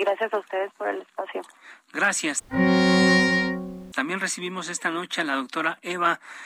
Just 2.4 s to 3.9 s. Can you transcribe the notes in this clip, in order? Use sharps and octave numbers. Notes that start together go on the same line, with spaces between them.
F#3 C4 A#4